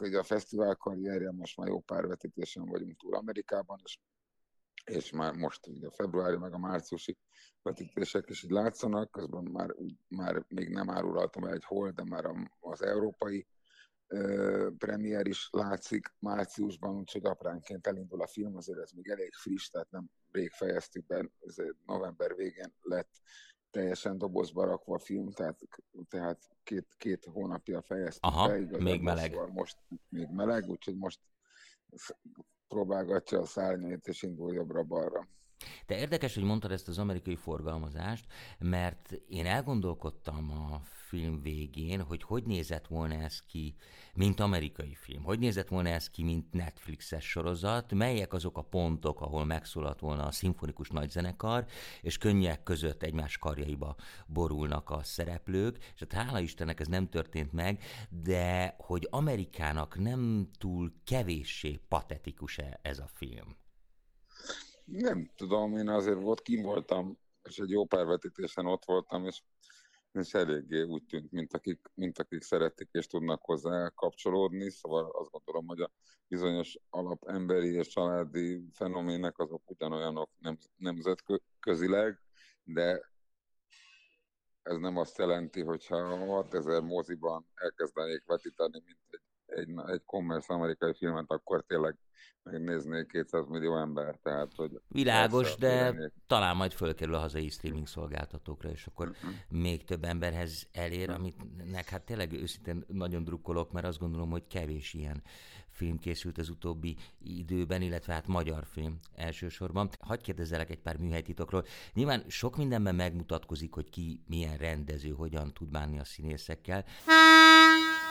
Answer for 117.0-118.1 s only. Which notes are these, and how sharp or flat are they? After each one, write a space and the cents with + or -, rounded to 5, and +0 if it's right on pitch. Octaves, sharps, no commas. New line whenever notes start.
E4 -45